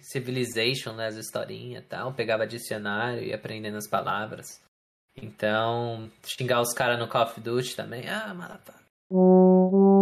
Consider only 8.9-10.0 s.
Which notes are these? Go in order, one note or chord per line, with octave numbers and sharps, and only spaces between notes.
F#3
G3